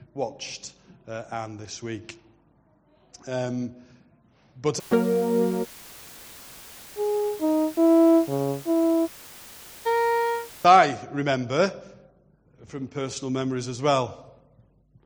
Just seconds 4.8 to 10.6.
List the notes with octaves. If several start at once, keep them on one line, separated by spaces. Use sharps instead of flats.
F#3 A#3 A#4
G#4
D#4
E4
C#3
E4
A#4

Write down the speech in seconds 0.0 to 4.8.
watched uh, Anne this week. Um, but